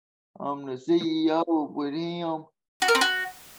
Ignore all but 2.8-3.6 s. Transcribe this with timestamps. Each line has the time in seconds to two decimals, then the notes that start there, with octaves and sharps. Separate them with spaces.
2.82 F#4
2.88 A#4
2.95 C4
3.01 F#4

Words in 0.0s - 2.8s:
I'm the CEO with him